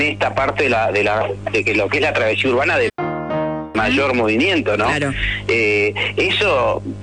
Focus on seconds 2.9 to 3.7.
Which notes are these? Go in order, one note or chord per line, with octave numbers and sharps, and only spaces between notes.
D#2 D#3 F4
D#2 D#3 D#4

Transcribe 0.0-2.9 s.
esta parte de la de la de que lo que es la travesía urbana de